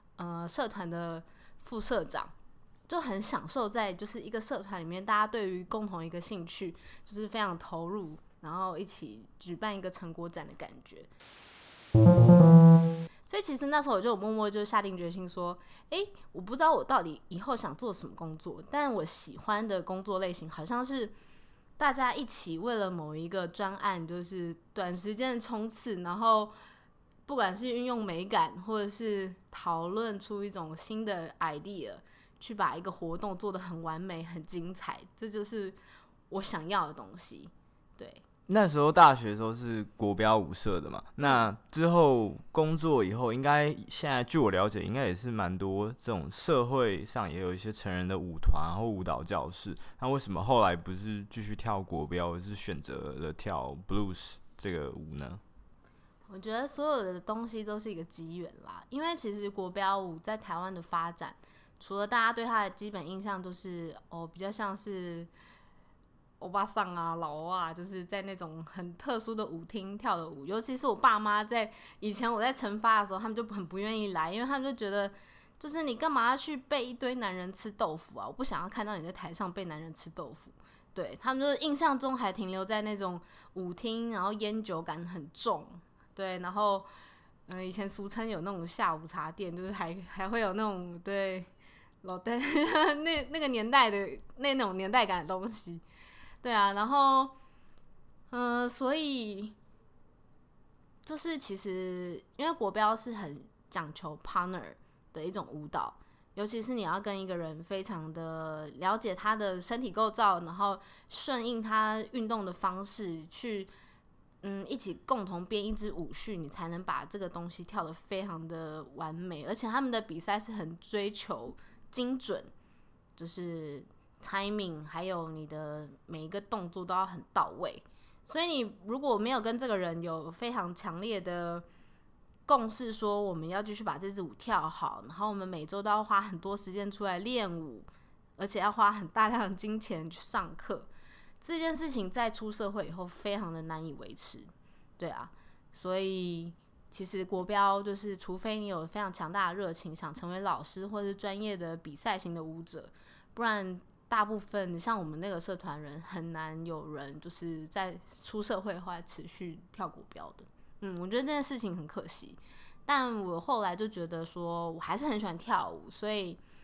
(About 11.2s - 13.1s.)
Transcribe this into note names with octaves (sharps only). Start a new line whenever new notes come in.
A2
F3
A#2
F3
E3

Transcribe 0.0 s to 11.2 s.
呃社团的副社长，就很享受在就是一个社团里面，大家对于共同一个兴趣就是非常投入。然后一起举办一个成果展的感觉，